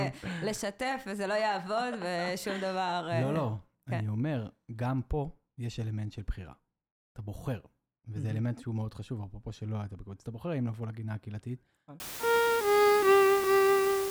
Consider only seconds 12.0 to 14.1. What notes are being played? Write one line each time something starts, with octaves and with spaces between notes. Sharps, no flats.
A#4
G#4
G4
G4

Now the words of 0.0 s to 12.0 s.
ולשתף, וזה לא יעבוד, ושום דבר... לא, לא. כן. אני אומר, גם פה יש אלמנט של בחירה. אתה בוחר, וזה mm-hmm. אלמנט שהוא מאוד חשוב, אפרופו שלא היית בקבוצה, אתה בוחר האם לבוא לגינה הקהילתית, נכון.